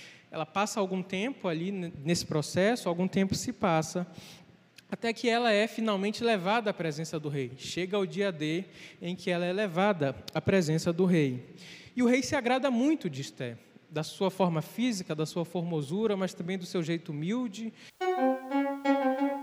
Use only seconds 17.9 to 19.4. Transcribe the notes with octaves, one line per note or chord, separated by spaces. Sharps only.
F#4
C4
C#4
C#4
C4
C#4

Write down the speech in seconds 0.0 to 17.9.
ela passa algum tempo ali nesse processo, algum tempo se passa, até que ela é finalmente levada à presença do rei. Chega o dia D em que ela é levada à presença do rei. E o rei se agrada muito de Esté, da sua forma física, da sua formosura, mas também do seu jeito humilde,